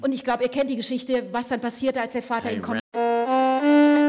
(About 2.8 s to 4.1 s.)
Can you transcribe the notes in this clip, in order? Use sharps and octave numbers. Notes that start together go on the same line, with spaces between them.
A#3
C4
D4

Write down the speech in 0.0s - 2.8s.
Und ich glaube, ihr kennt die Geschichte, was dann passierte, als der Vater ihn kommen